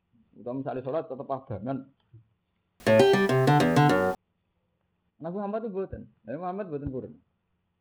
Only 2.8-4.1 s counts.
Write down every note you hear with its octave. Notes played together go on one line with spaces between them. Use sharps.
A2
G4
G3
C3
D3
E2
D3
F#2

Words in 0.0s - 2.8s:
Utama misalnya sholat tetap abangan.